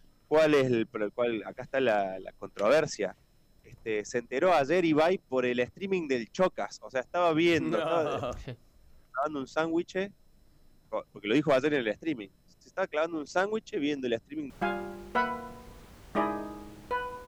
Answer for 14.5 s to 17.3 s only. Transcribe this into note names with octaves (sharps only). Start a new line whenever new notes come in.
G3 F4 F5 G#5
A#3 B4 E5 F#5 B5
G#3 D#4 E4 G#4 D5 D#5
B4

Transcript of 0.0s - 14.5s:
¿Cuál es el, por el cual acá está la, la controversia? Este, se enteró ayer Ibai por el streaming del Chocas, o sea, estaba viendo, estaba No. clavando un sándwich, porque lo dijo ayer en el streaming, se estaba clavando un sándwich viendo el streaming